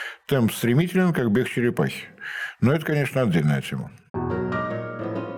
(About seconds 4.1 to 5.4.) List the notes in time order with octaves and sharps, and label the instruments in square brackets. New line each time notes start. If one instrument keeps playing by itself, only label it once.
[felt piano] E2 B2
[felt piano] B2 [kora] F#3 A#4
[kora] G#3 D#4 [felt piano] D6 F6 A#6
[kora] A#2 C#5
A2 F3 B3
B3 C#4 F4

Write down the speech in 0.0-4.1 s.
Темп стремителен, как бег черепахи. Но это, конечно, отдельная тема.